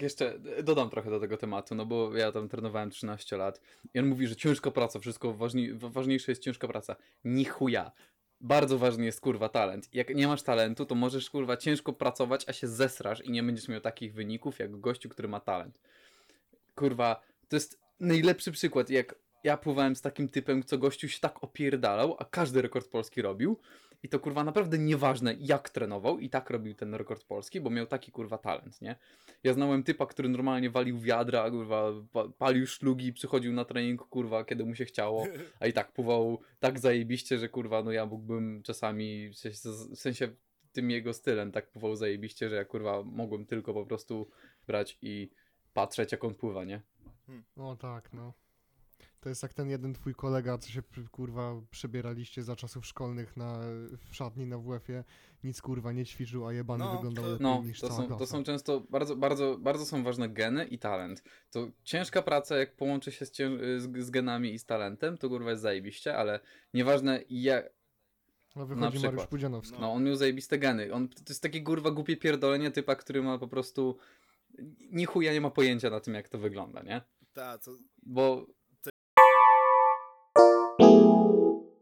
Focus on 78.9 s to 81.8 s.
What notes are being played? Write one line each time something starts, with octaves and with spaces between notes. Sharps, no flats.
C5 A5 B5 C#6 D6
F4 A#4 D5
F#3 A3 B3 E4 G4 G#4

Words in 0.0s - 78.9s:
jeszcze dodam trochę do tego tematu, no bo ja tam trenowałem 13 lat i on mówi, że ciężka praca, wszystko ważni, wa- ważniejsze jest ciężka praca. Ni chuja. Bardzo ważny jest kurwa talent. Jak nie masz talentu, to możesz kurwa ciężko pracować, a się zesrasz i nie będziesz miał takich wyników jak gościu, który ma talent. Kurwa, to jest najlepszy przykład, jak ja pływałem z takim typem, co gościu się tak opierdalał, a każdy rekord polski robił. I to kurwa naprawdę nieważne jak trenował i tak robił ten rekord polski, bo miał taki kurwa talent, nie? Ja znałem typa, który normalnie walił wiadra, kurwa, pa- palił szlugi, przychodził na trening, kurwa, kiedy mu się chciało, a i tak pływał tak zajebiście, że kurwa, no ja mógłbym czasami, w sensie, w sensie tym jego stylem tak pływał zajebiście, że ja kurwa mogłem tylko po prostu brać i patrzeć jak on pływa, nie? No tak, no. To jest jak ten jeden twój kolega, co się kurwa przebieraliście za czasów szkolnych na, w szatni na WF-ie. Nic kurwa nie ćwiczył, a jebany No, wyglądał to- lepiej No, niż to cała są, to klasa. są często bardzo, bardzo, bardzo są ważne geny i talent. To ciężka praca, jak połączy się z, z, z genami i z talentem, to kurwa jest zajebiście, ale nieważne jak, No na wychodzi przykład. Mariusz Pudzianowski. no on miał zajebiste geny. On, to jest takie kurwa głupie pierdolenie typa, który ma po prostu ni chuja nie ma pojęcia na tym, jak to wygląda, nie? Ta, to, Bo to